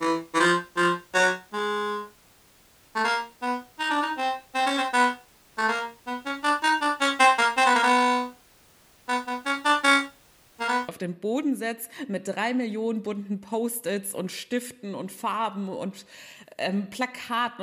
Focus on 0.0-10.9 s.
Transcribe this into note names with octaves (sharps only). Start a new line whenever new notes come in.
E3
E3
F3
F3
F#3
G#3
A3
A#3
B3
D#4
D4
D#4
C4
C4
C#4
C4
B3
A3
A#3
B3
C#4
D4
D#4
D4
C#4
C4
A#3
C4
B3
A#3
B3
B3
B3
C#4
D4
C#4
A#3
B3